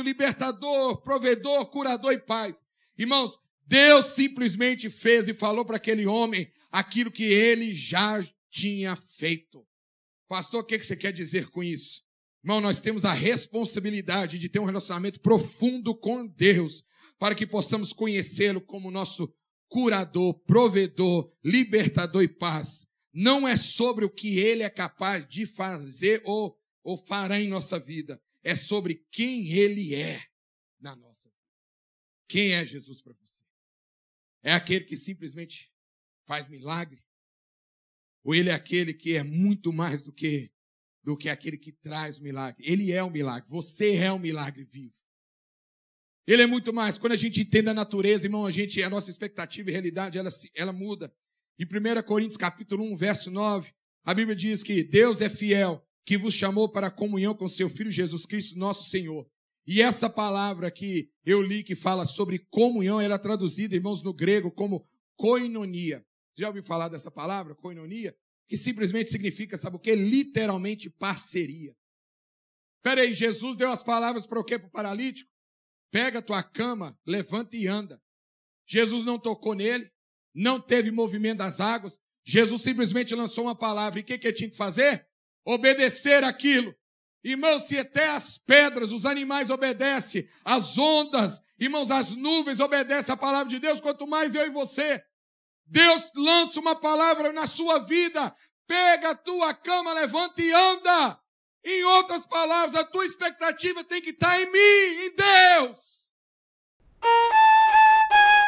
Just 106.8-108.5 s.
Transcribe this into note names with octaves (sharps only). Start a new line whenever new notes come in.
A#4
A5
A5
G#5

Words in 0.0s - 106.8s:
libertador, provedor, curador e paz. Irmãos, Deus simplesmente fez e falou para aquele homem aquilo que ele já tinha feito. Pastor, o que você quer dizer com isso? Irmão, nós temos a responsabilidade de ter um relacionamento profundo com Deus, para que possamos conhecê-lo como nosso curador, provedor, libertador e paz. Não é sobre o que ele é capaz de fazer ou, ou fará em nossa vida, é sobre quem ele é na nossa vida. Quem é Jesus para você? É aquele que simplesmente faz milagre? Ou ele é aquele que é muito mais do que do que aquele que traz o milagre. Ele é um milagre. Você é um milagre vivo. Ele é muito mais. Quando a gente entende a natureza, irmão, a gente, a nossa expectativa e realidade, ela, ela muda. Em 1 Coríntios capítulo 1, verso 9, a Bíblia diz que Deus é fiel, que vos chamou para a comunhão com seu Filho Jesus Cristo, nosso Senhor. E essa palavra que eu li que fala sobre comunhão, era é traduzida, irmãos, no grego como koinonia. Você já ouviu falar dessa palavra, koinonia? que simplesmente significa, sabe o que? Literalmente parceria. Peraí, Jesus deu as palavras para o quê? Para o paralítico? Pega a tua cama, levanta e anda. Jesus não tocou nele, não teve movimento das águas. Jesus simplesmente lançou uma palavra. E o que, que ele tinha que fazer? Obedecer aquilo. Irmãos, se até as pedras, os animais obedecem, as ondas, irmãos, as nuvens obedecem a palavra de Deus, quanto mais eu e você. Deus lança uma palavra na sua vida. Pega a tua cama, levanta e anda. Em outras palavras, a tua expectativa tem que estar em mim, em Deus.